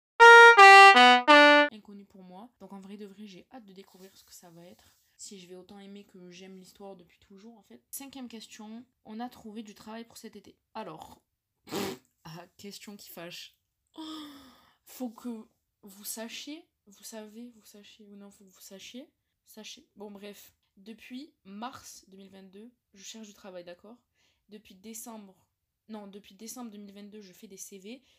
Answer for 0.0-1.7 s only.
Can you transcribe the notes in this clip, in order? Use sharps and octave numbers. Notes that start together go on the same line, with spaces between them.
A#4
G4
B3
D4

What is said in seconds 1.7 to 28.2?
inconnu pour moi. Donc en vrai de vrai, j'ai hâte de découvrir ce que ça va être si je vais autant aimer que j'aime l'histoire depuis toujours en fait. Cinquième question, on a trouvé du travail pour cet été. Alors, ah, question qui fâche. faut que vous sachiez, vous savez, vous sachiez ou non, faut que vous sachiez, sachez. Bon bref, depuis mars 2022, je cherche du travail, d'accord? Depuis décembre non, depuis décembre 2022, je fais des CV.